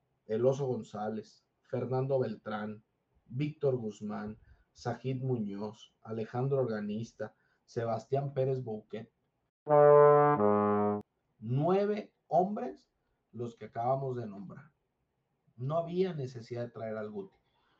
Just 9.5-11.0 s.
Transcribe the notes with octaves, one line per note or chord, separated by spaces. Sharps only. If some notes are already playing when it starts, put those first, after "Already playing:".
D3
G#2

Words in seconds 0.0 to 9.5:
El Oso González, Fernando Beltrán, Víctor Guzmán, Sajid Muñoz, Alejandro Organista, Sebastián Pérez Bouquet.